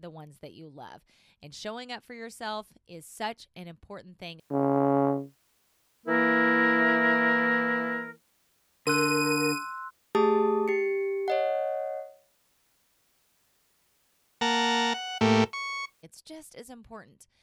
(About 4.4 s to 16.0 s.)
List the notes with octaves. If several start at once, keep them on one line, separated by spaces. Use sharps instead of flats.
C#3
E3 A#3 E4 A#4
D3 A#4 C6 E6 F#6 D#7
A3 G4 G#4 A5 D#6
G4 C#7
C#5 D#5 F#5
A#3 F#5 A5 A#5
F#5
A2 A3 A#3 G4
C#6